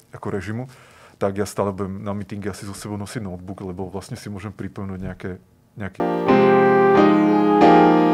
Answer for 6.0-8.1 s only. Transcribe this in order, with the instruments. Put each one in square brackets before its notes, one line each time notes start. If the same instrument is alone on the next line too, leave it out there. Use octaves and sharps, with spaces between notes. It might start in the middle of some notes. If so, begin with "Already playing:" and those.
Already playing: [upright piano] F3 A#3 D4 G4
[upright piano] C3 F3 G#3 C4 [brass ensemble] G4
[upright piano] F3 G#3 D#4
[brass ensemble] G#4
[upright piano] F3 A#3 D#4 G4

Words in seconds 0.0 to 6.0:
ako režimu, tak ja stále budem na meetingy asi so sebou nosiť notebook, lebo vlastne si môžem pripomenúť nejaké, nejaké